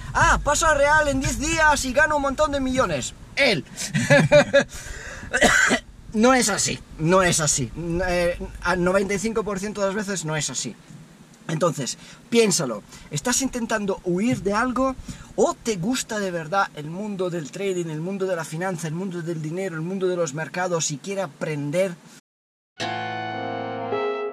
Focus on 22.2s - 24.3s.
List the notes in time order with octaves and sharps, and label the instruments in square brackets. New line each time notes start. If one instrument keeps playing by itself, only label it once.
[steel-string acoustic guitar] A2 E3 F4 [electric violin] F#5
[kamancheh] A#3 C4
[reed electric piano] G#4 [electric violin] E5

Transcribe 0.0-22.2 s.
ah, paso a Real en 10 días y gano un montón de millones. Él. no es así, no es así. Eh, al 95% de las veces no es así. Entonces, piénsalo, ¿estás intentando huir de algo o te gusta de verdad el mundo del trading, el mundo de la finanza, el mundo del dinero, el mundo de los mercados y quiere aprender